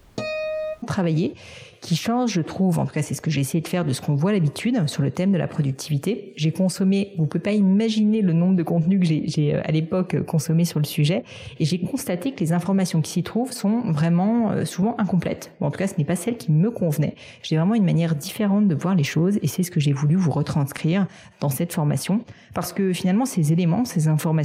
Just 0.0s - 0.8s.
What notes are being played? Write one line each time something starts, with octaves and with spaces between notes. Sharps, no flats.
D#5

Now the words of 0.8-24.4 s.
travaillée, qui change, je trouve, en tout cas c'est ce que j'ai essayé de faire de ce qu'on voit l'habitude sur le thème de la productivité. J'ai consommé, vous pouvez pas imaginer le nombre de contenus que j'ai euh, à l'époque consommé sur le sujet, et j'ai constaté que les informations qui s'y trouvent sont vraiment euh, souvent incomplètes. en tout cas, ce n'est pas celle qui me convenait. J'ai vraiment une manière différente de voir les choses, et c'est ce que j'ai voulu vous retranscrire dans cette formation, parce que finalement ces éléments, ces informations